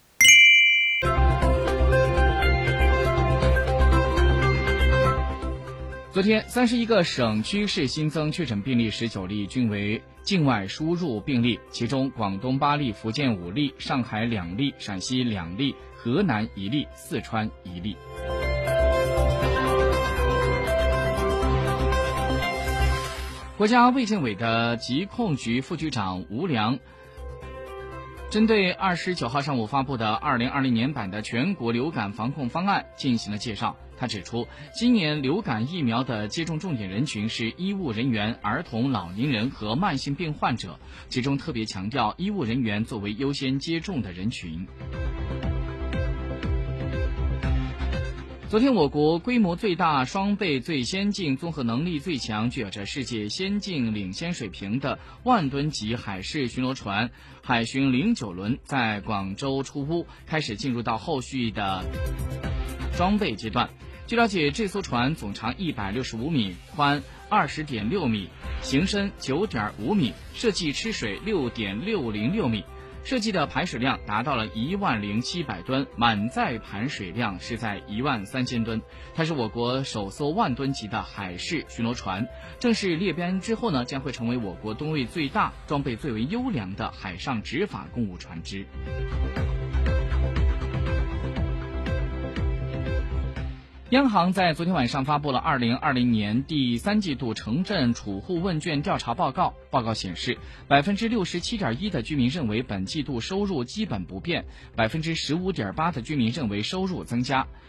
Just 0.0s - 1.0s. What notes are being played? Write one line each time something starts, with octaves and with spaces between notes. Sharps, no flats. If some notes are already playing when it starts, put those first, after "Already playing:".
C7 D7 F#7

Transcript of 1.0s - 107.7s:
昨天，三十一个省区市新增确诊病例十九例，均为境外输入病例，其中广东八例，福建五例，上海两例，陕西两例，河南一例，四川一例。国家卫健委的疾控局副局长吴良。针对二十九号上午发布的二零二零年版的全国流感防控方案进行了介绍。他指出，今年流感疫苗的接种重点人群是医务人员、儿童、老年人和慢性病患者，其中特别强调医务人员作为优先接种的人群。昨天，我国规模最大、双倍最先进、综合能力最强、具有着世界先进领先水平的万吨级海事巡逻船“海巡零九轮”在广州出坞，开始进入到后续的装备阶段。据了解，这艘船总长一百六十五米，宽二十点六米，行深九点五米，设计吃水六点六零六米。设计的排水量达到了一万零七百吨，满载排水量是在一万三千吨。它是我国首艘万吨级的海事巡逻船。正式列编之后呢，将会成为我国吨位最大、装备最为优良的海上执法公务船只。央行在昨天晚上发布了二零二零年第三季度城镇储户问卷调查报告。报告显示，百分之六十七点一的居民认为本季度收入基本不变，百分之十五点八的居民认为收入增加。